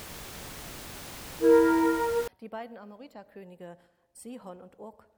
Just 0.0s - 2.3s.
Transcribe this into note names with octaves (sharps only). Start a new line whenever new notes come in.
E4 A#4